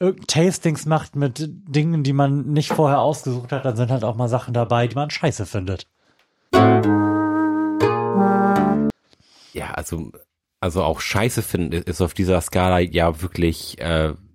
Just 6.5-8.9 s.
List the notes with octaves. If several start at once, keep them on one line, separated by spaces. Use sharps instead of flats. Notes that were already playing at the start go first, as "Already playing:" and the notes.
A2 C4 E4 F#4
G#2 D#4
A#2 G#4
G3
D2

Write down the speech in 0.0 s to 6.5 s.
Tastings macht mit Dingen, die man nicht vorher ausgesucht hat, dann sind halt auch mal Sachen dabei, die man scheiße findet.